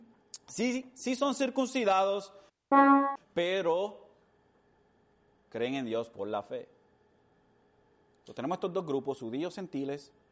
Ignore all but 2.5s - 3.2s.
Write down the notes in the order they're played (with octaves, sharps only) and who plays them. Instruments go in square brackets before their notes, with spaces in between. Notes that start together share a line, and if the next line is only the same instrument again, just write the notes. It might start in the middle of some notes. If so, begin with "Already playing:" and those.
[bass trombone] C#4